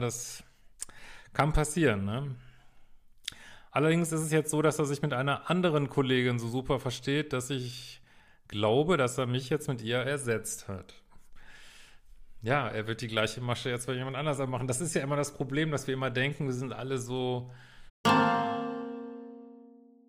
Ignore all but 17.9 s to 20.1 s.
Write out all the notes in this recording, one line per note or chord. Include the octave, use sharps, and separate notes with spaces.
A#3 C4 A5